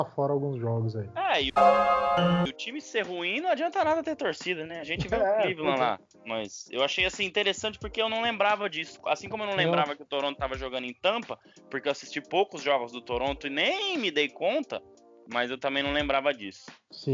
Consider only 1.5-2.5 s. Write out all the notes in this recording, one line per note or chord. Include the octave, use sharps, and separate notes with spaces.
C5 C#5 F5 G#5 D#6
F3 F6 F#7